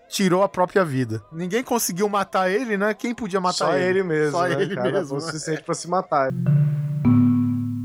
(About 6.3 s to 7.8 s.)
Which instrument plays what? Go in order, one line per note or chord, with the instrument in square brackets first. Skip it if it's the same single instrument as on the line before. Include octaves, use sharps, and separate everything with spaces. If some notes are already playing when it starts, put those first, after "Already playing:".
Already playing: [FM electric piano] C3 F3
[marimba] D3
[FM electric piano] A2 [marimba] B3